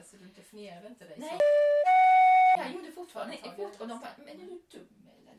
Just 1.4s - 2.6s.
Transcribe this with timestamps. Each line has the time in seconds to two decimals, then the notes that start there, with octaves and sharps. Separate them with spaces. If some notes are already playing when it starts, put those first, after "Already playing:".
Already playing: D5
1.85 F#5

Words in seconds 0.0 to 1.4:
Så du definierade inte dig Nej, som...